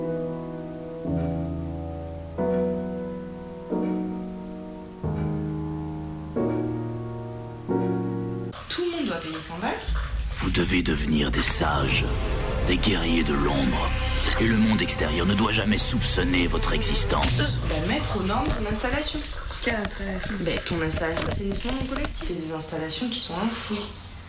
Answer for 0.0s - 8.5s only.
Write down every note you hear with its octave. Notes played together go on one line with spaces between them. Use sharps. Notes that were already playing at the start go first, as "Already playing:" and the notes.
Already playing: E3 B3 D#4 F#4 B4
E2 C#3 E3
F#3 B3 E4 B4
F#3 A#3 D#4
D#2 D#3 G#3
A#2 A#3 D#4 F#4 C#5
A#2 F#3 C#4 F#4 A#4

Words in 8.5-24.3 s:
Tout le monde doit payer 100 balles. Vous devez devenir des sages, des guerriers de l'ombre. Et le monde extérieur ne doit jamais soupçonner votre existence. Bah, mettre aux normes ton installation. Quelle installation? Bah, Ton installation d'assainissement non collectif. C'est des installations qui sont enfouies.